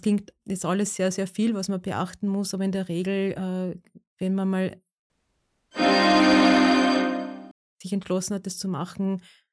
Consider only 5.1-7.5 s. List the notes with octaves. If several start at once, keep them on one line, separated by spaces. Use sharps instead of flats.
G3 C4 D4 D#4 F4 G6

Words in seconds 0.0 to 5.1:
klingt jetzt alles sehr, sehr viel, was man beachten muss, aber in der Regel, äh, wenn man mal